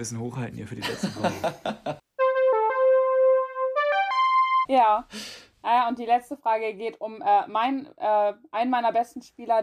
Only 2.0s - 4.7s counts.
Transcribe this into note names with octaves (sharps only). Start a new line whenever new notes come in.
C5
C5
A4
C5
D5
G5
C6